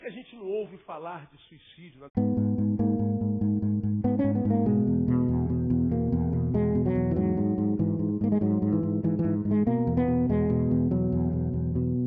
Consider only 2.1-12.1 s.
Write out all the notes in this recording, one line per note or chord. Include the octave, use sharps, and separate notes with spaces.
G#2 B3
G#2
G#2
G#2 A#3
G#2
G#2
G#2
G#2
G#2
G#2 B3
C#4
G#2
B3
G#2
A#3
B2 G#3
E2
B2
E2
B2
E2
B2 A#3
E2
B2
E2 G#3
B2
F#3
E2
E3
G#2 F#3
G#2
G#2
G#2 E3
G#2
G#2 A#3
G#3
G#2 F#3
G#2
E3
G#2
G#2 E3
E3
G#2
G#2
G#3
B2 A#3
E2
B3
B2
E2 G#3
B2
E2
B2 F#3
E2
B2
E2
B2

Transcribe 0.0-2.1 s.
que a gente não ouve falar de suicídio na